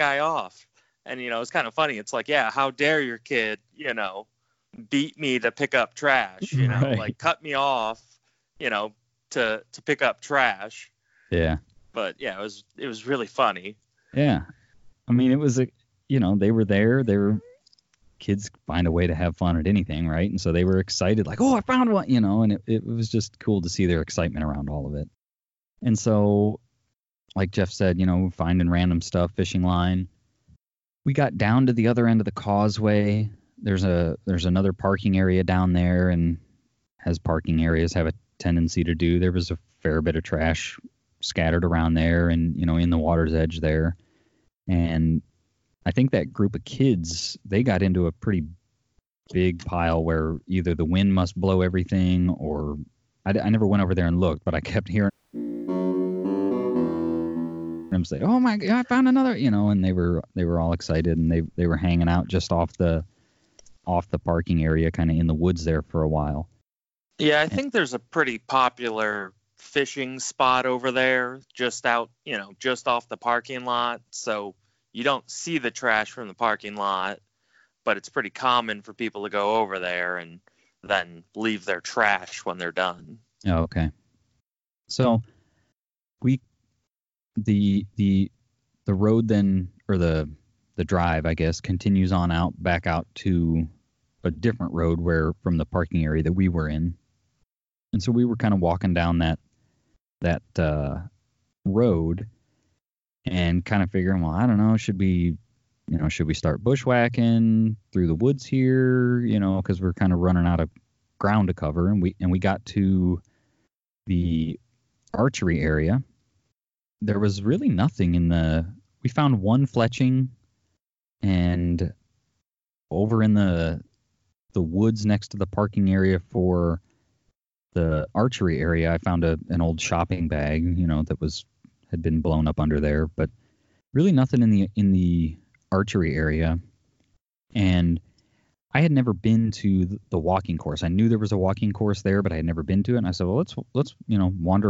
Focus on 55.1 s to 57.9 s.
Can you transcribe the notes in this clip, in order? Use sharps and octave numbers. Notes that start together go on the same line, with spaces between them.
A#1
F#2
F#2
G2
B2
E2
E2